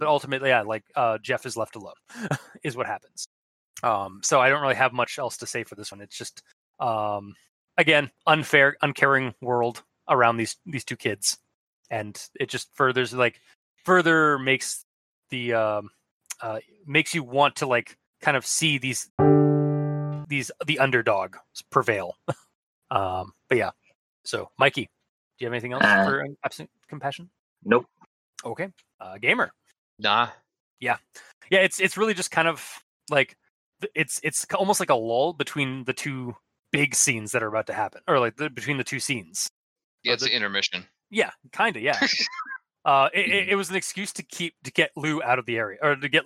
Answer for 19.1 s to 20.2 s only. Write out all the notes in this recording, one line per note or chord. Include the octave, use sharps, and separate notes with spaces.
D3 G4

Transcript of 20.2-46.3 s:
these the underdog prevail. um, but yeah, so Mikey, do you have anything else Uh, for absent compassion? Nope. Okay, uh, gamer. Nah. Yeah, Yeah. it's it's really just kind of like it's it's almost like a lull between the two big scenes that are about to happen, or like the, between the two scenes. Yeah, Oh, it's the- an intermission. Yeah, kind of. Yeah. uh, it, it, it was an excuse to keep to get Lou out of the area, or to get